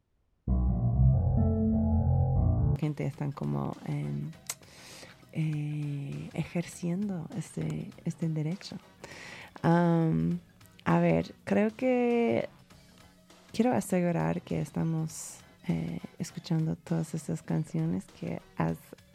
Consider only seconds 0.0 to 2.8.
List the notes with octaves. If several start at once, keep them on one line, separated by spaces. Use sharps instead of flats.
B1
A#1
C2
F1
A3
E1
F1
A#1
D2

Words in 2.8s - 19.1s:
gente están como em, eh, ejerciendo este, este derecho. A ver, creo que quiero asegurar que estamos eh, escuchando todas estas canciones que has